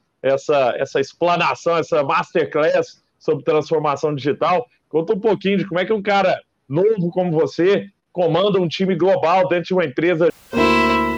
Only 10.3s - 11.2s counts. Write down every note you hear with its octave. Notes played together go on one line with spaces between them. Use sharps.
D2 A#3 E4 C5